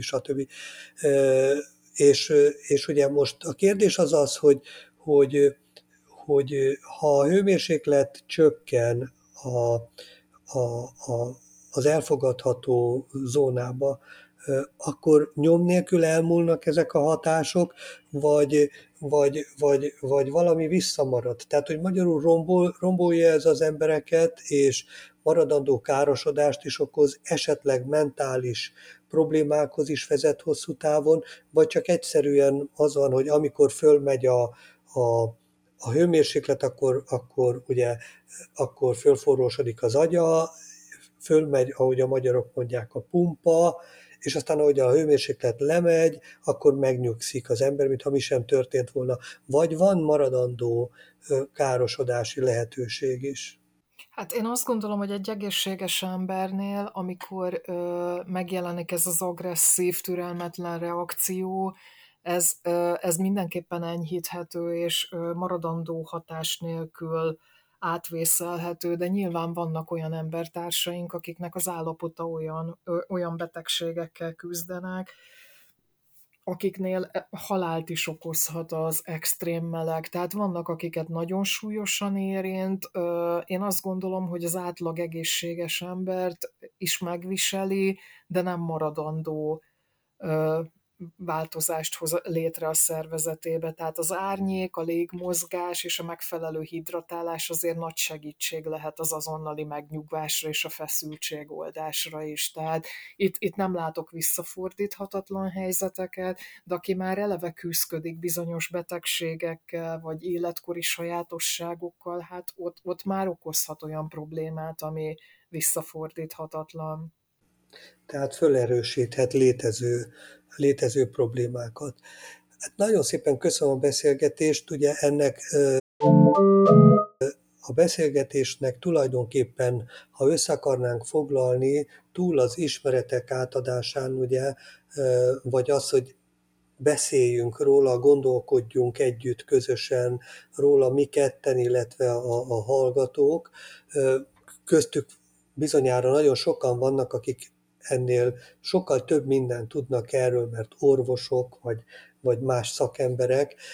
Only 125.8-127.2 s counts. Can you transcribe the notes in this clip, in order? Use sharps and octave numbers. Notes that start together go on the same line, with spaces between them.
D3 F3 A3 D4
G3 G4
C#3 E3 G#3 A3 G#4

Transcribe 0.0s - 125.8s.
stb. És, és ugye most a kérdés az az, hogy, hogy, hogy ha a hőmérséklet csökken a, a, a, az elfogadható zónába, akkor nyom nélkül elmúlnak ezek a hatások, vagy, vagy, vagy, vagy valami visszamarad. Tehát, hogy magyarul rombol, rombolja ez az embereket, és maradandó károsodást is okoz, esetleg mentális problémákhoz is vezet hosszú távon, vagy csak egyszerűen az van, hogy amikor fölmegy a, a a hőmérséklet, akkor, akkor ugye akkor fölforrósodik az agya, fölmegy, ahogy a magyarok mondják, a pumpa, és aztán, ahogy a hőmérséklet lemegy, akkor megnyugszik az ember, mintha mi sem történt volna. Vagy van maradandó károsodási lehetőség is. Hát én azt gondolom, hogy egy egészséges embernél, amikor ö, megjelenik ez az agresszív, türelmetlen reakció, ez, ez mindenképpen enyhíthető, és maradandó hatás nélkül átvészelhető, de nyilván vannak olyan embertársaink, akiknek az állapota olyan, olyan betegségekkel küzdenek, akiknél e, halált is okozhat az extrém meleg. Tehát vannak, akiket nagyon súlyosan érint. Én azt gondolom, hogy az átlag egészséges embert is megviseli, de nem maradandó változást hoz létre a szervezetébe. Tehát az árnyék, a légmozgás és a megfelelő hidratálás azért nagy segítség lehet az azonnali megnyugvásra és a feszültség oldásra is. Tehát itt, itt nem látok visszafordíthatatlan helyzeteket, de aki már eleve küzdik bizonyos betegségekkel, vagy életkori sajátosságokkal, hát ott, ott már okozhat olyan problémát, ami visszafordíthatatlan. Tehát fölerősíthet létező létező problémákat. Hát nagyon szépen köszönöm a beszélgetést, ugye ennek